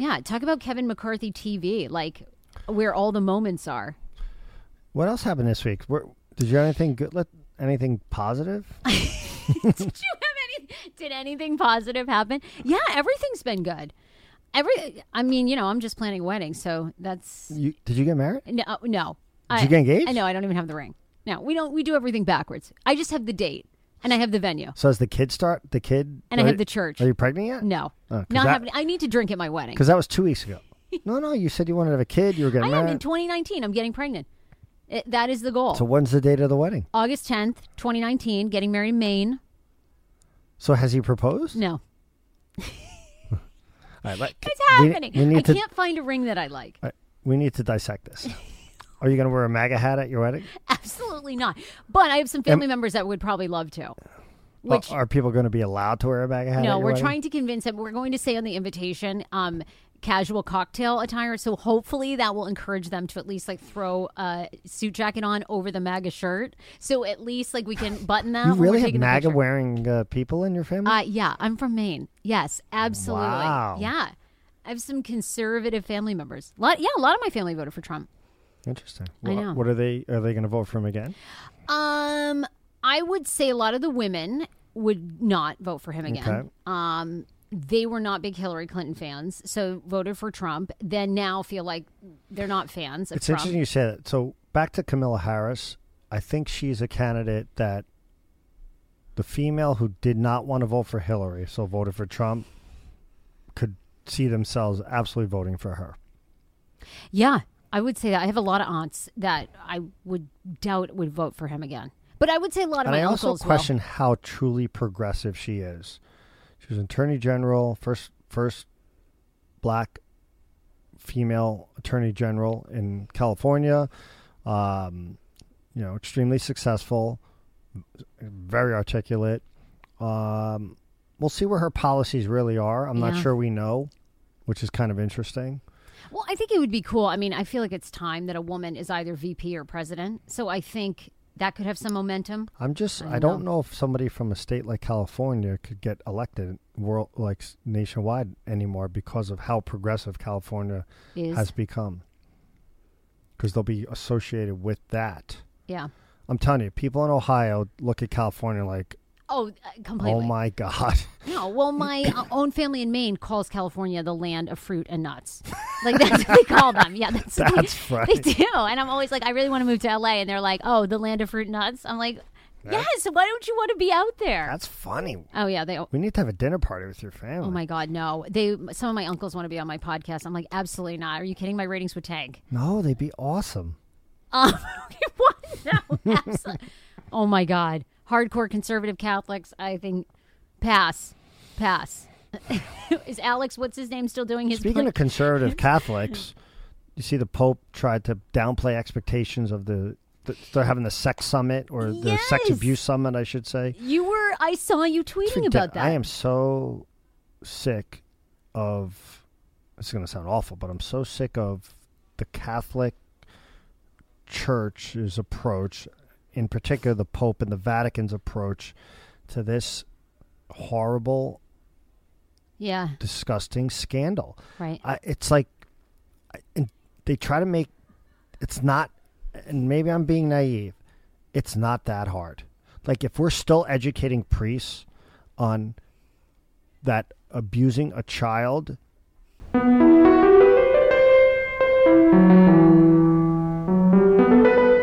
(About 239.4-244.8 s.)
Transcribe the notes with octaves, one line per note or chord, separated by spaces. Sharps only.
B3
E4
F#4
G4
B4
C5
D5
C5
C5
E4
F#3
F#3
E3
F#3
G3
B3
A4
B4
B4